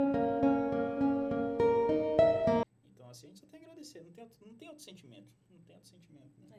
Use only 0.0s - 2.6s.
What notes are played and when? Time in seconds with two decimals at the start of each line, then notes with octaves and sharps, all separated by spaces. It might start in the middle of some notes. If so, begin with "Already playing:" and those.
Already playing: C#4
0.14 A#3
0.43 C#4
0.72 A#3
1.01 C#4
1.31 A#3
1.60 A#4
1.89 D#4
2.19 E5
2.47 A#3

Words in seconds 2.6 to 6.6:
Então, assim, a gente só tem a agradecer, não tem outro, não tem outro sentimento, não tem outro sentimento, né?